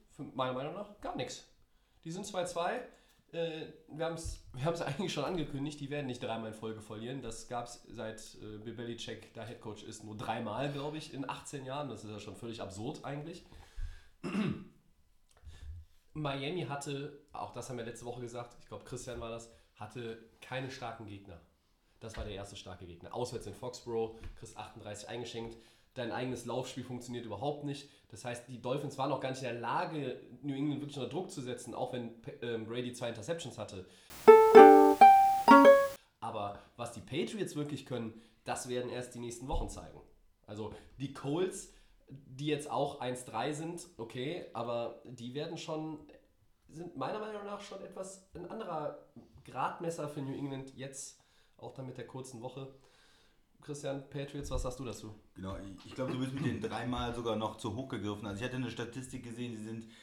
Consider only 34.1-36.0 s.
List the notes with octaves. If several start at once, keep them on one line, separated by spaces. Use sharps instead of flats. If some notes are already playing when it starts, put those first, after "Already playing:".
A4
D4 G4 A4
G5
C#4 A#5
C#5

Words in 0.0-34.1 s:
Für meiner Meinung nach gar nichts. Die sind 2-2. Äh, wir haben es wir eigentlich schon angekündigt, die werden nicht dreimal in Folge verlieren. Das gab es seit äh, Belichick da Headcoach ist nur dreimal, glaube ich, in 18 Jahren. Das ist ja schon völlig absurd eigentlich. Miami hatte, auch das haben wir letzte Woche gesagt, ich glaube Christian war das, hatte keine starken Gegner. Das war der erste starke Gegner. Auswärts in Foxborough, kriegst 38 eingeschenkt. Dein eigenes Laufspiel funktioniert überhaupt nicht. Das heißt, die Dolphins waren noch gar nicht in der Lage, New England wirklich unter Druck zu setzen, auch wenn ähm, Brady zwei Interceptions hatte.